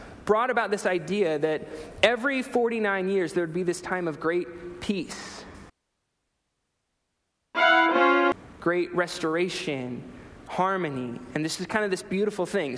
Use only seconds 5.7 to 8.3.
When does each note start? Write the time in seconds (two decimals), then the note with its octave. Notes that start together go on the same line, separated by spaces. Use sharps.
7.55 E4 F5 F#5
7.93 C#4 F4 C5